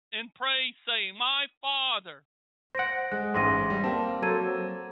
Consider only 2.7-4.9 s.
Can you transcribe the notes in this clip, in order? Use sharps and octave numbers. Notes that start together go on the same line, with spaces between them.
C5 F#5 A#6 D7
G#3 F#6
A1 G#2 C6 A#6 D#7
G3
A#3 C4 A5
F#3 A4 C5 A#5 G#6 D#7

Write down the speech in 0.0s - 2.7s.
and prayed, saying, My Father,